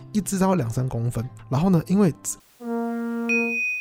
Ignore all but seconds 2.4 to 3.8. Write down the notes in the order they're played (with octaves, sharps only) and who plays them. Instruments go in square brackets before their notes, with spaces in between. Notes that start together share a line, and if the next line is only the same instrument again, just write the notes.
[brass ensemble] A#3
[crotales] D#7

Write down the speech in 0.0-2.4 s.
一只到两三公分。然后呢，因为